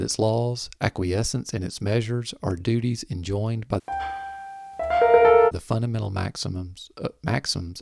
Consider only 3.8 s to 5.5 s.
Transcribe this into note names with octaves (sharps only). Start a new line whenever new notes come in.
G5
E5
F5
A#4
A#4
A4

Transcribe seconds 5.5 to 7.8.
the fundamental maxims, uh, maxims